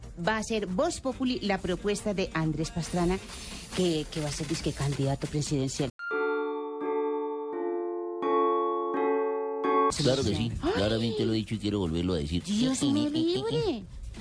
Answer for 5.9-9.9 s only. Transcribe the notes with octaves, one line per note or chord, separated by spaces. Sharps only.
F6
D4 F#4 A4 D6
D4 F#4 A4 D6
C#4 F4 A4
C#4 F4 A4 C#6
C#4 F#4 A4
C#4 F#4 A4 C#6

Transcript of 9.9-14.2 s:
Claro que sí, claramente lo he dicho y quiero volverlo a decir. Dios me libre.